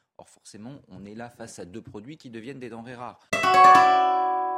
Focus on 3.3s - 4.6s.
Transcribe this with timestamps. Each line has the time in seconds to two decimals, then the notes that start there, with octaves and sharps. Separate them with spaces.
3.33 E5
3.43 F#4
3.54 C#5
3.64 D5
3.75 E4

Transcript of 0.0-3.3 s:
Or, forcément, on est là face à deux produits qui deviennent des denrées rares.